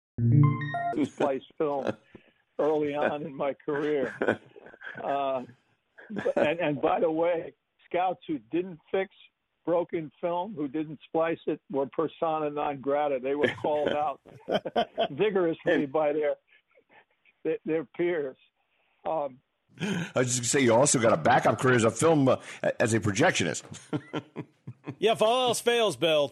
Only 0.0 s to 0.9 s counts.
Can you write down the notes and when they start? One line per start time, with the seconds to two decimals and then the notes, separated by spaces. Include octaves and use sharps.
0.18 A#2
0.32 D3
0.43 C6
0.61 A#6
0.74 F5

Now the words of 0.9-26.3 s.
to splice film early on in my career. Uh, and, and by the way, scouts who didn't fix broken film, who didn't splice it, were persona non grata. They were called out vigorously by their their peers. Um, I was just going to say, you also got a backup career as a film uh, as a projectionist. yeah, if all else fails, Bill,